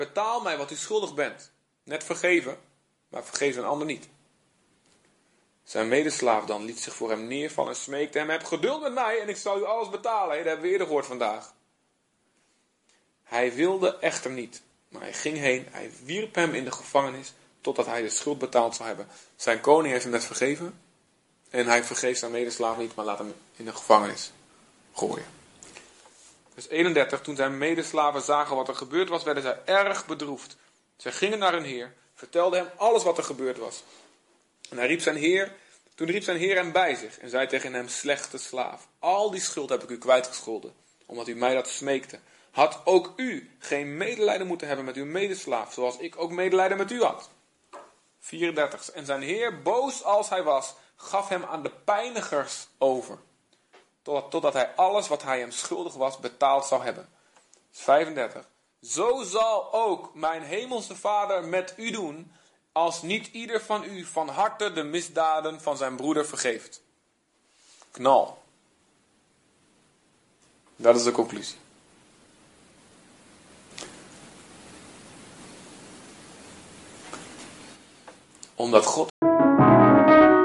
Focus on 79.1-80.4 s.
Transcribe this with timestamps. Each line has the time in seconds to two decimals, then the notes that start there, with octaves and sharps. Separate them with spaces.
79.22 E4
79.39 C#4
79.58 B2 G#3 D#4
79.68 E4
79.80 D#4
79.87 C#4
79.95 D#4
80.08 D#4
80.20 F#4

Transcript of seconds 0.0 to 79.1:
Betaal mij wat u schuldig bent. Net vergeven, maar vergeef een ander niet. Zijn medeslaaf dan liet zich voor hem neervallen en smeekte hem: Heb geduld met mij en ik zal u alles betalen. Dat hebben we eerder gehoord vandaag. Hij wilde echter niet, maar hij ging heen. Hij wierp hem in de gevangenis totdat hij de schuld betaald zou hebben. Zijn koning heeft hem net vergeven. En hij vergeeft zijn medeslaaf niet, maar laat hem in de gevangenis gooien. Vers 31. Toen zijn medeslaven zagen wat er gebeurd was, werden zij erg bedroefd. Zij gingen naar hun heer, vertelden hem alles wat er gebeurd was. En hij riep zijn heer, toen riep zijn heer hem bij zich en zei tegen hem, slechte slaaf, al die schuld heb ik u kwijtgescholden, omdat u mij dat smeekte. Had ook u geen medelijden moeten hebben met uw medeslaaf, zoals ik ook medelijden met u had. 34. En zijn heer, boos als hij was, gaf hem aan de pijnigers over, totdat, totdat hij alles wat hij hem schuldig was betaald zou hebben. 35. Zo zal ook mijn hemelse vader met u doen, als niet ieder van u van harte de misdaden van zijn broeder vergeeft. Knal. Dat is de conclusie. Omdat God